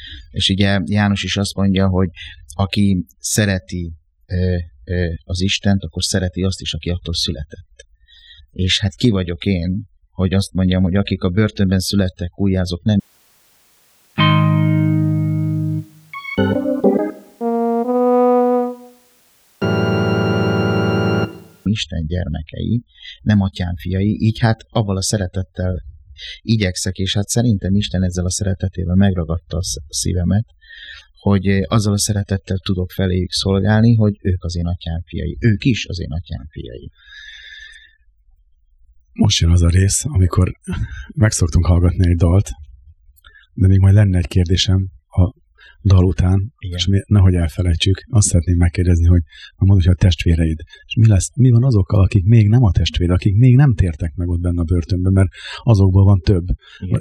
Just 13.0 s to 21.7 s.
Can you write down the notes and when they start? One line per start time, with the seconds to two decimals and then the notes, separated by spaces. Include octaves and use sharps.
14.18 G#2 D#3 D#4 C6
16.14 C#6
16.38 G2 G3 C4 A4 F#6
16.55 C4 D4
16.84 G3 G#3 B3 C#4 G4
16.99 D#4 G#4
17.41 A#3
17.85 B3
19.62 F#2 A2 E3 G3 F6